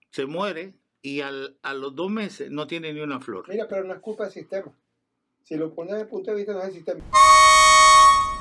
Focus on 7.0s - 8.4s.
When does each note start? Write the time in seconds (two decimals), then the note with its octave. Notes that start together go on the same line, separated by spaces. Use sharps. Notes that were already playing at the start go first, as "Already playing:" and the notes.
7.15 D#5 C#6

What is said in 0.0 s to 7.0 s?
Se muere y al- a los dos meses no tiene ni una flor. Mira, pero no es culpa del sistema. Si lo pones desde el punto de vista, no es el sistema.